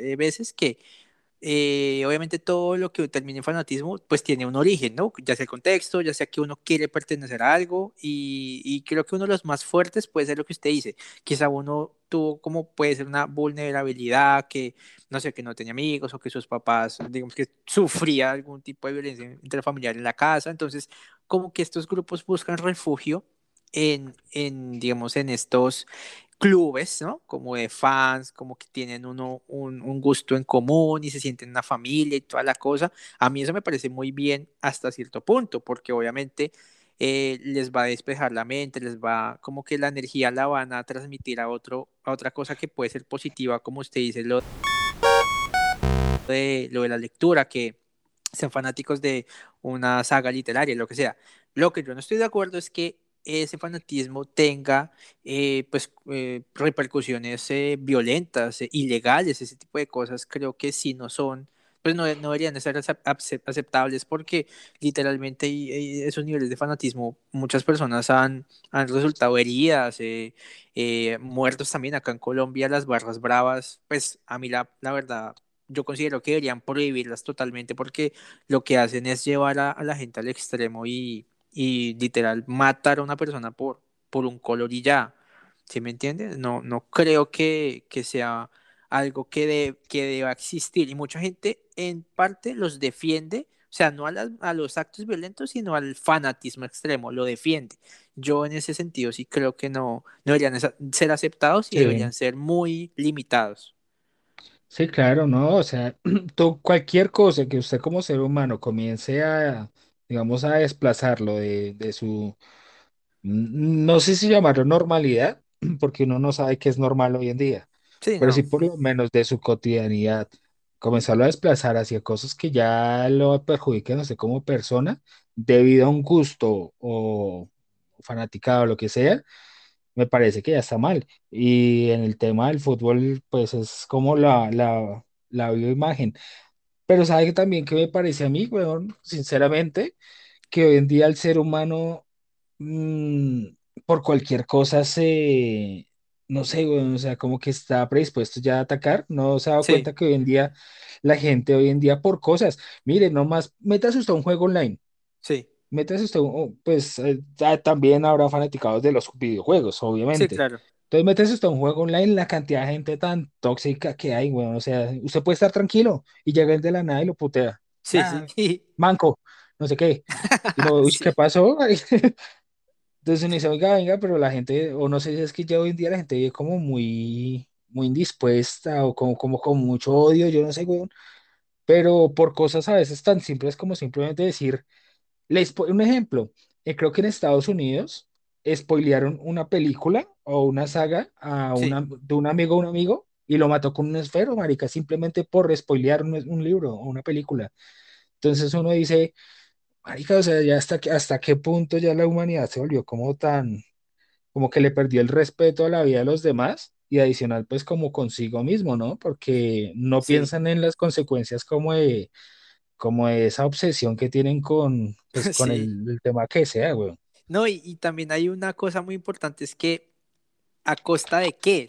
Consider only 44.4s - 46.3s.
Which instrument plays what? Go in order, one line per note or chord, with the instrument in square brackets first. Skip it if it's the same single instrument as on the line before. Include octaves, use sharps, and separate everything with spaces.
[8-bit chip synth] C#6 A6
A#4 C#5 G5
C#6
F#5
C2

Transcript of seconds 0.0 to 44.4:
eh, veces que eh, obviamente todo lo que termina en fanatismo pues tiene un origen, ¿no? Ya sea el contexto, ya sea que uno quiere pertenecer a algo y, y creo que uno de los más fuertes puede ser lo que usted dice, quizá uno tuvo como puede ser una vulnerabilidad, que no sé, que no tenía amigos o que sus papás, digamos que sufría algún tipo de violencia intrafamiliar en la casa, entonces como que estos grupos buscan refugio en, en digamos, en estos clubes, ¿no? Como de fans, como que tienen uno un, gusto en común y se sienten una familia y toda la cosa. A mí eso me parece muy bien hasta cierto punto, porque obviamente eh, les va a despejar la mente, les va, como que la energía la van a transmitir a otro, a otra cosa que puede ser positiva, como usted dice, lo